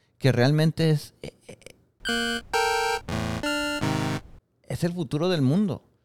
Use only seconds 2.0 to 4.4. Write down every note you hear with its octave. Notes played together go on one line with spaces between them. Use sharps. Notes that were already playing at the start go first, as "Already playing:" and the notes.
A#3 F#6 G6
A4 A#4 G5
E2 A2
D4 F6
G#2 C3 D#3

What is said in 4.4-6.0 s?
es el futuro del mundo.